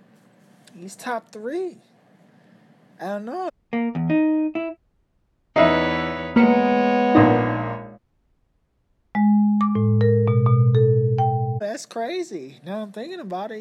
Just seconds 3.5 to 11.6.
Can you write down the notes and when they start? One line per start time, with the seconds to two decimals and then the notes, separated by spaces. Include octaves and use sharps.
3.73 A#3
3.95 E2
4.10 D#4
4.55 E4
5.56 E2 D#4 B4 C#5 E5 C7
6.36 G#3 A#3 B3 B4 C#5 C#7
7.15 A#1 A#2 D4 D#4
9.15 G#3
9.61 D6
9.75 A2
10.01 A#4
10.28 B2
10.46 B2
10.75 A4
11.18 G5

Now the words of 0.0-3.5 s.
he's top three. I don't know.